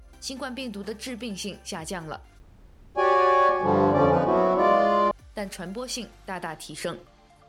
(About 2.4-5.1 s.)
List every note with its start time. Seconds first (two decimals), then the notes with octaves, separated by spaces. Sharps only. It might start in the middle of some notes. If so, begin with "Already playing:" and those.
2.97 F#4 G4 C#5 D5 G#5
3.62 G2 D3 F3 G3
3.93 F2 D3 F3 C#4 D5
4.11 F3 D#4 B4
4.26 F#3 B3 E4 F#4
4.57 G#3 F4 D5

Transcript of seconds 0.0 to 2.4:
新冠病毒的致病性下降了，